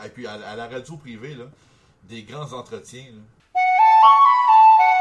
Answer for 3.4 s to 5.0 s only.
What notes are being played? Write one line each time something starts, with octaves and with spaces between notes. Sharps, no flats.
F#5
A5
C#6
B5
A5
F#5